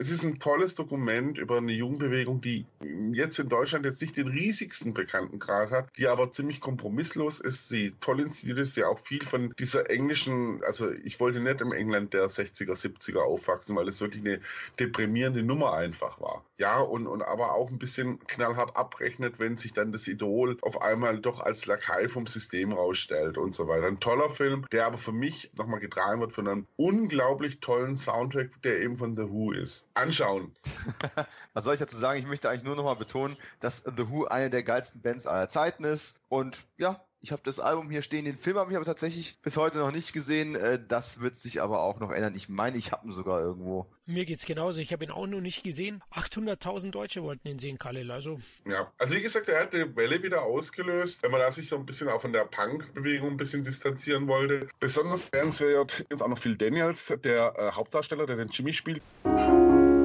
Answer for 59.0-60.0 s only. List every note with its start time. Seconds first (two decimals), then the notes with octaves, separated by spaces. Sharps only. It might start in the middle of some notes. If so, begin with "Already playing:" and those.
59.25 C#2 D#4 F#4
59.47 C#4 F4
59.69 C#3 C#4 F4